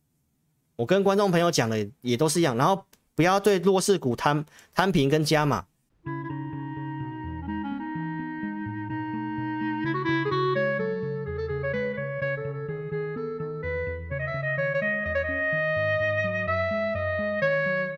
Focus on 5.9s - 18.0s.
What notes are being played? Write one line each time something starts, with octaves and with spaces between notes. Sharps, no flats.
C#3 E4
E4
C#3 D#4
C#3
C#3
B2
E2
C#4
G#3 D#4
C#4
B3
D#4
E3
B3
G#3
A2
B2 D#4
A3
B2
A3
C#3 E4
F#4
C#3 E4
G#4
C#3 F#4
G#3 C#5
F#3 A4
C#3
E2 G#4
A4
C#3 G#4
C#5
G#3 B4
B4
C#3 C#5
C#3 C#5
A4
C#3
A4
D#3 G#4
D#3 G#4
B3 A4
D#3 A4
E2 B4
E2
C#3 C#5
D#5
E5
C#3
D#5
D#3 C#5
C#5
G#3 D#5
E2 D#5
C#5
C#4 D#5
D#3
G#2
G#2
F#3
F#2 E5
G#3
F#2 D#5
G#3
D#3 C#5
F#3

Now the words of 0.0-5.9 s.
我跟观众朋友讲的也都是一样，然后不要对弱势股摊摊平跟加码，